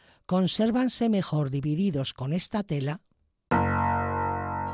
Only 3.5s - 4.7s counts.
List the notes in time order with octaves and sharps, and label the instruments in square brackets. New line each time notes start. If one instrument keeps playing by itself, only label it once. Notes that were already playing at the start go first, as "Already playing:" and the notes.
[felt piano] F#1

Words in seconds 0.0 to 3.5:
consérvanse mejor divididos con esta tela